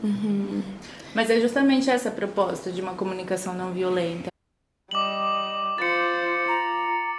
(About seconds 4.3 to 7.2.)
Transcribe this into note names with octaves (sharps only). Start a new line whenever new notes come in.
G3 D#5 D6 F#7
F4 C5 A6 C#7
F4 A#5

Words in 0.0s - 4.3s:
Uhum. Mas é justamente essa a proposta de uma comunicação não violenta.